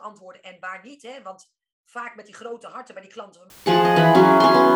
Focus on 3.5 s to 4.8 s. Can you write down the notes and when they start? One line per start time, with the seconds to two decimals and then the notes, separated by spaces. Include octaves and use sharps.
3.66 F3 G#4 F#5
3.85 D#5
3.96 E3 B5
4.14 E3 F#3 C#4 G#4
4.40 C#4 C6
4.54 B3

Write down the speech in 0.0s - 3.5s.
antwoorden en waar niet? Hè? Want vaak met die grote harten bij die klanten van